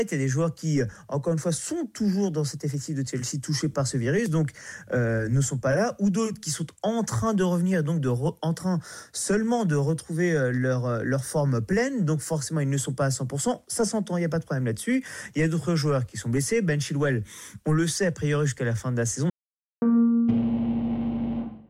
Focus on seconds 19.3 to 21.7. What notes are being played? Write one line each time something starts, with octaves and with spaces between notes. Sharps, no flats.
A#3
G1 A#2 A3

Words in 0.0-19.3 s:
Il y a des joueurs qui, euh, encore une fois, sont toujours dans cet effectif de Chelsea touchés par ce virus, donc euh, ne sont pas là, ou d'autres qui sont en train de revenir, donc de en train seulement de retrouver leur leur forme pleine. Donc forcément, ils ne sont pas à 100%. Ça s'entend, il n'y a pas de problème là-dessus. Il y a d'autres joueurs qui sont blessés. Ben Chilwell, on le sait a priori jusqu'à la fin de la saison.